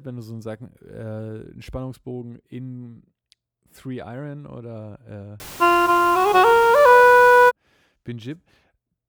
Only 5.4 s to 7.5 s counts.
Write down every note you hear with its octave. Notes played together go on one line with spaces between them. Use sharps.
F4
F4
F#4
G#4
F#4
A#4
D5
B4